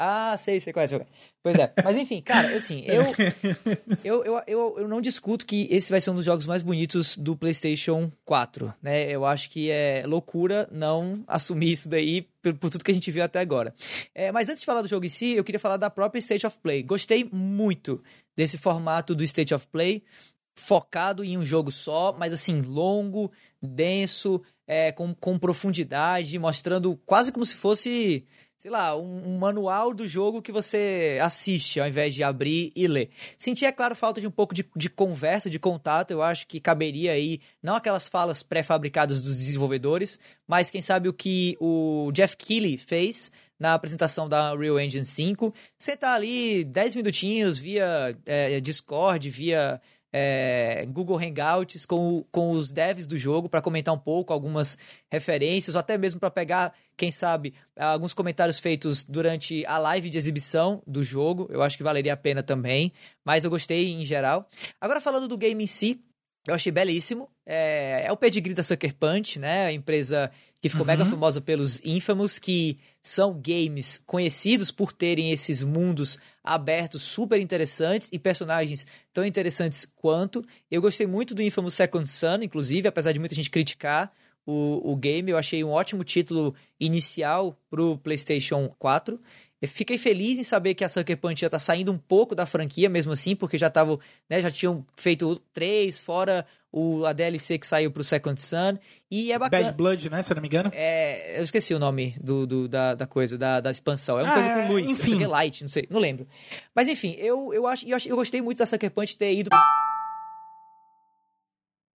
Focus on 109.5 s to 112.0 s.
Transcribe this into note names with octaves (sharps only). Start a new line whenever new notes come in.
G5 A5 D6 E6